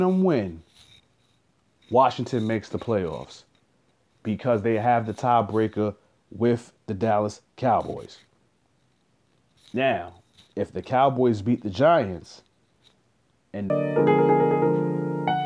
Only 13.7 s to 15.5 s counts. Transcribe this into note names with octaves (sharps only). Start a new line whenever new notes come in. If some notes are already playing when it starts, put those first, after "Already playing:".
Already playing: D3 F#3 A#3 D5 D#5
D3 F3 G#3 B3 A#4
G#4
A#4
G#4
A#4
G#4
D3 F3 G#3 A#4
D3 F#5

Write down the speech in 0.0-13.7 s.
them win, Washington makes the playoffs because they have the tiebreaker with the Dallas Cowboys. Now, if the Cowboys beat the Giants and